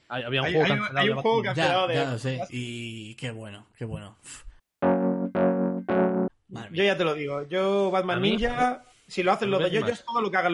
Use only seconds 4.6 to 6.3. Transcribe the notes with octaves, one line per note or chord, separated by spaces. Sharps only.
F#3 A#3 C#4
F#3 A#3 C#4
F#3 A3 C#4 F#4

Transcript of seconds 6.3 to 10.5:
Yo ya te lo digo. Yo, Batman A mí- Ninja, si lo hacen los de yoyos, todo lo que hagan